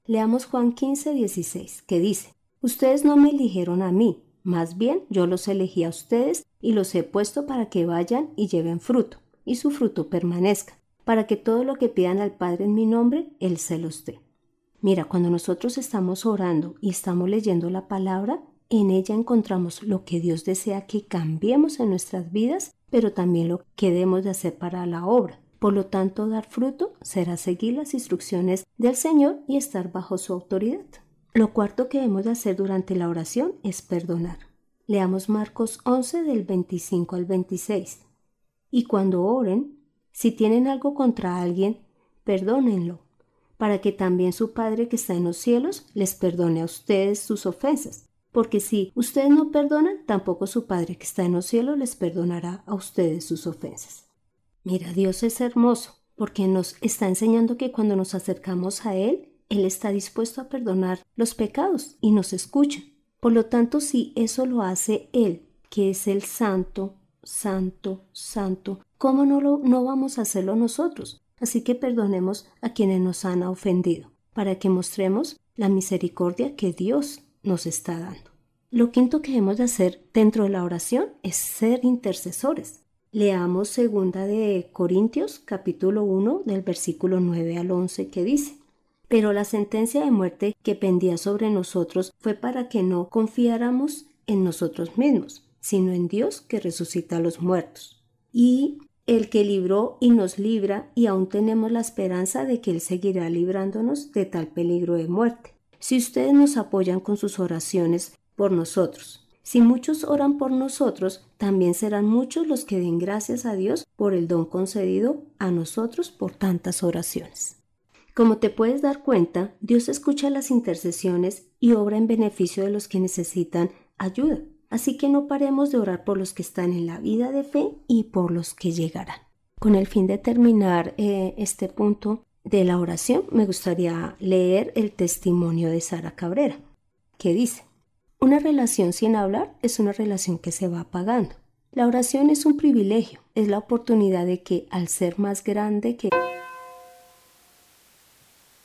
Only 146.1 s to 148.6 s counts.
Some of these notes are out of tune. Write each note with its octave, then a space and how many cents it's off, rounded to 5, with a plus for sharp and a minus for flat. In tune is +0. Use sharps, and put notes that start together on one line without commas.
F4 +40 C5 -35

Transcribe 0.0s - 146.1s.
Leamos Juan 15, 16, que dice, Ustedes no me eligieron a mí, más bien yo los elegí a ustedes y los he puesto para que vayan y lleven fruto, y su fruto permanezca, para que todo lo que pidan al Padre en mi nombre, Él se los dé. Mira, cuando nosotros estamos orando y estamos leyendo la palabra, en ella encontramos lo que Dios desea que cambiemos en nuestras vidas, pero también lo que debemos de hacer para la obra. Por lo tanto, dar fruto será seguir las instrucciones del Señor y estar bajo su autoridad. Lo cuarto que hemos de hacer durante la oración es perdonar. Leamos Marcos 11 del 25 al 26. Y cuando oren, Si tienen algo contra alguien, perdónenlo, para que también su Padre que está en los cielos les perdone a ustedes sus ofensas. Porque si ustedes no perdonan, tampoco su Padre que está en los cielos les perdonará a ustedes sus ofensas. Mira, Dios es hermoso, porque nos está enseñando que cuando nos acercamos a Él, Él está dispuesto a perdonar los pecados y nos escucha. Por lo tanto, si eso lo hace Él, que es el santo, santo, santo, ¿cómo no, lo, no vamos a hacerlo nosotros? Así que perdonemos a quienes nos han ofendido, para que mostremos la misericordia que Dios nos está dando. Lo quinto que hemos de hacer dentro de la oración es ser intercesores. Leamos segunda de Corintios capítulo 1 del versículo 9 al 11 que dice, Pero la sentencia de muerte que pendía sobre nosotros fue para que no confiáramos en nosotros mismos, sino en Dios que resucita a los muertos. Y el que libró y nos libra y aún tenemos la esperanza de que Él seguirá librándonos de tal peligro de muerte. Si ustedes nos apoyan con sus oraciones por nosotros, si muchos oran por nosotros, también serán muchos los que den gracias a Dios por el don concedido a nosotros por tantas oraciones. Como te puedes dar cuenta, Dios escucha las intercesiones y obra en beneficio de los que necesitan ayuda. Así que no paremos de orar por los que están en la vida de fe y por los que llegarán. Con el fin de terminar eh, este punto de la oración, me gustaría leer el testimonio de Sara Cabrera, que dice, una relación sin hablar es una relación que se va apagando. La oración es un privilegio, es la oportunidad de que al ser más grande que